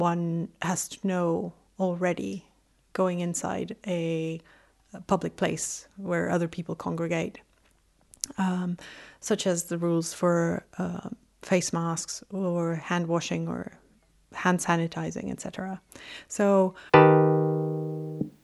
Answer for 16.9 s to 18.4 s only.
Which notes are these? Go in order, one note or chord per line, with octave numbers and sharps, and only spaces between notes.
D#3 G4 B4 A5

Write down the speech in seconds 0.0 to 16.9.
one has to know already going inside a, a public place where other people congregate, um, such as the rules for uh, face masks or hand washing or hand sanitizing, etc. So